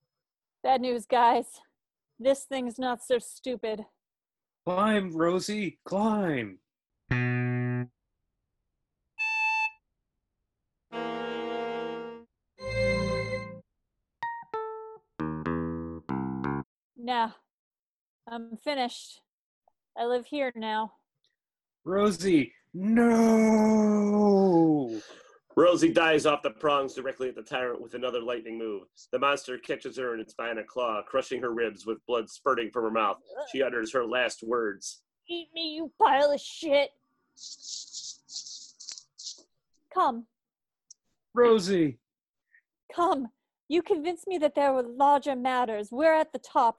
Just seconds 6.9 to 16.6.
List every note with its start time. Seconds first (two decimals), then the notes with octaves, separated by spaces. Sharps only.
7.11 B2
9.19 A5
10.92 E2 E3 A#3
12.63 A1 G3 C5 C7
14.23 A#5
14.54 A4
15.20 D#2
15.46 E2
16.09 C2
16.44 C#2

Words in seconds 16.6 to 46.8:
Nah. I'm finished. I live here now. Rosie, no! Rosie dives off the prongs directly at the tyrant with another lightning move. The monster catches her in its bionic claw, crushing her ribs with blood spurting from her mouth. She utters her last words. Eat me, you pile of shit! Come, Rosie, come. You convinced me that there were larger matters. We're at the top.